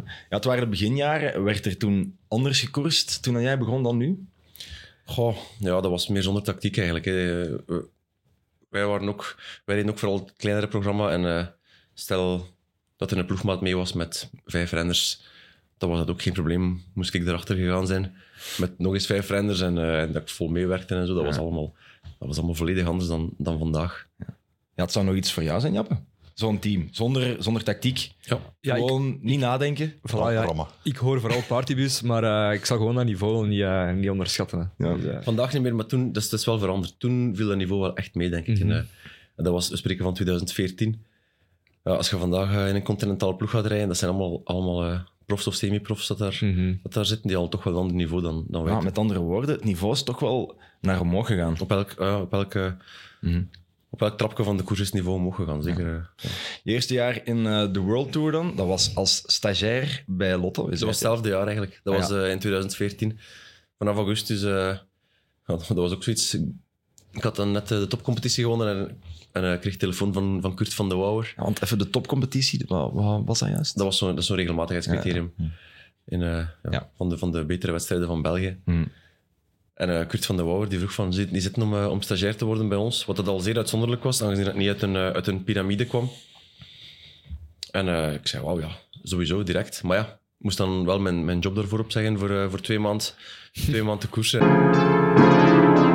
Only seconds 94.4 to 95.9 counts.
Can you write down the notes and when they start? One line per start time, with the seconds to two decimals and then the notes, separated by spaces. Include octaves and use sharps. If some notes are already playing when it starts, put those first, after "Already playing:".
Already playing: D2 C#3 F3 G#4
94.72 A4
95.16 D2 C#3 F3 G#4
95.29 D4
95.37 D#4
95.45 E4
95.75 C4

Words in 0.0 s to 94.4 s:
ja, het waren de beginjaren. Werd er toen anders gekoerst toen jij begon dan nu? Goh, ja, dat was meer zonder tactiek eigenlijk. Hè. Wij, waren ook, wij reden ook vooral het kleinere programma. En eh, stel dat er een ploegmaat mee was met vijf renners, dan was dat ook geen probleem. Moest ik erachter gegaan zijn met nog eens vijf renners en, eh, en dat ik vol meewerkte en zo. Dat, was, allemaal, dat was allemaal volledig anders dan, dan vandaag. Ja, het zou nog iets voor jou zijn, Jappe. Zo'n team, zonder, zonder tactiek. Ja, Ja, ik- Gewoon niet nadenken. Voilà, ja, ik hoor vooral partybus, maar eh, ik zal gewoon dat niveau niet, eh, niet onderschatten. hè. Ja. Dus, eh, Vandaag niet meer, maar toen, dat is, dat is wel veranderd. Toen viel dat niveau wel echt mee, denk ik. Mhm. En, eh, en dat was, we spreken van 2014. Ja, als je vandaag in een continentaal ploeg gaat rijden, dat zijn allemaal, allemaal eh, profs of semi-profs dat daar, mhm. dat daar zitten, die al toch wel een ander niveau dan, dan wij. Ja, met andere woorden, het niveau is toch wel naar omhoog gegaan. Op elk, ja, op, elke, Mhm. op elk trapje van de koers is het niveau omhoog gegaan, zeker. Je eerste jaar in eh, de World Tour dan, dat was als stagiair bij Lotto. Dat was hetzelfde jaar eigenlijk. Dat Ah, was eh, in 2014. Vanaf augustus, eh, dat was ook zoiets. Ik had dan net eh, de topcompetitie gewonnen en, en eh, kreeg telefoon van, van Kurt van de Wouwer. Ja, want even de topcompetitie, wat, wat was dat juist? Dat was zo'n dat zo'n regelmatigheidscriterium in, eh, ja, Ja. Van, de, van de betere wedstrijden van België. Hmm. En Kurt van de Wouwer die vroeg van, zit- die zitten om, om stagiair te worden bij ons, wat dat al zeer uitzonderlijk was, aangezien het niet uit een, uit een piramide kwam. En ik zei, wauw, ja, sowieso, direct. Maar ja, ik moest dan wel mijn, mijn job daarvoor opzeggen voor, voor twee maanden twee maand te koersen.